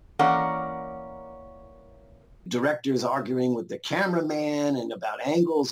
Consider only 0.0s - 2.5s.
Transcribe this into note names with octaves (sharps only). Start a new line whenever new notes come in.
E3 A#3 C#4 A#4 D5 F#5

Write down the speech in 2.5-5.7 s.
directors arguing with the cameraman and about angles